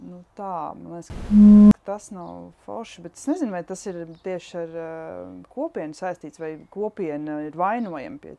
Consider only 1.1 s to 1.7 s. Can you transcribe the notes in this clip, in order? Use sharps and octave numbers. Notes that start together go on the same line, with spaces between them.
G#3